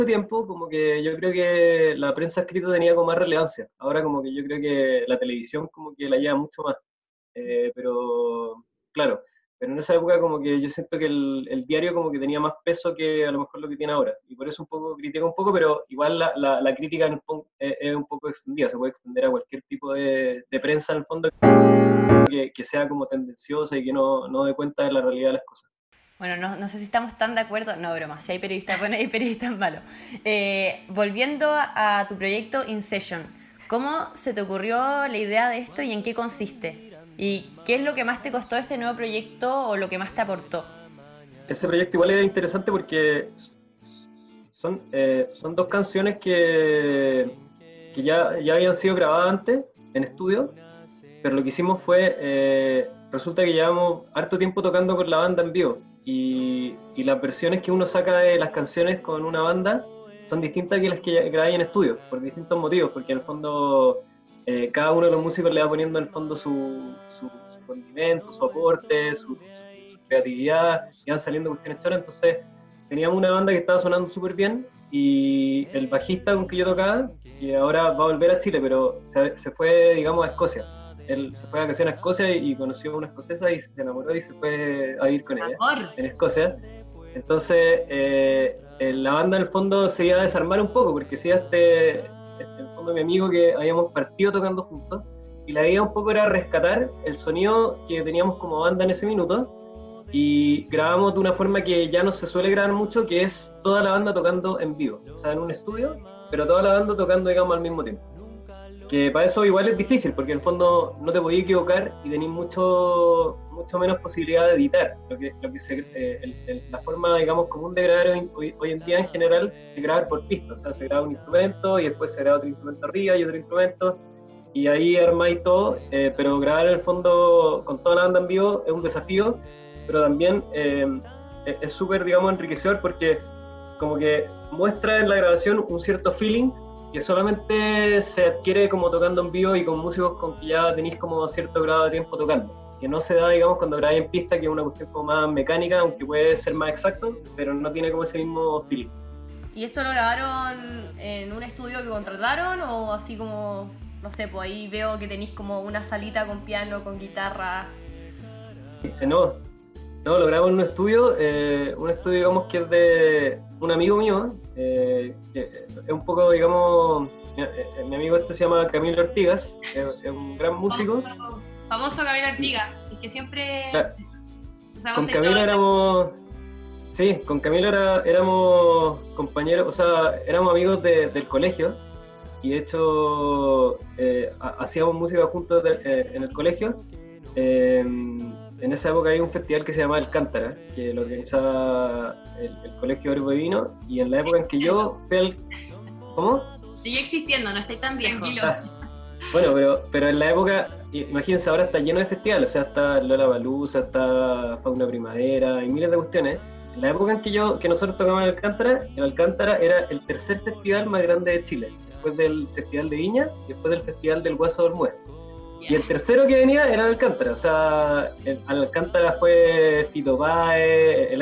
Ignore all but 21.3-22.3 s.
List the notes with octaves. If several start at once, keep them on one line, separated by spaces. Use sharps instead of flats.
A#2 G#3 C#4 G4
A#2 G#3 C#4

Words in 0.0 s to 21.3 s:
tiempo, como que yo creo que la prensa escrita tenía como más relevancia. Ahora como que yo creo que la televisión como que la lleva mucho más. Eh, pero, claro, pero en esa época como que yo siento que el, diario como que tenía más peso que a lo mejor lo que tiene ahora. Y por eso un poco critico un poco, pero igual la, la, crítica pon- es, un poco extendida, se puede extender a cualquier tipo de, de prensa en el fondo